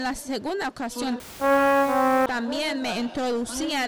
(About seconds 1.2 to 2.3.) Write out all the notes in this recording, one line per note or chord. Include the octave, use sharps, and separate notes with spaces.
C#4
C4